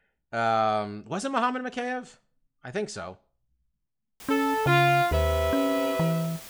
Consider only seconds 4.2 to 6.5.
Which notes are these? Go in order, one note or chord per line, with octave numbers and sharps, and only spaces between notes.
C#4 A4
C#3 F4
D#2 C3 B4 E5
C#4
E3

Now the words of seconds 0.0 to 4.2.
Um, was it Mohammed Mokaev? I think so.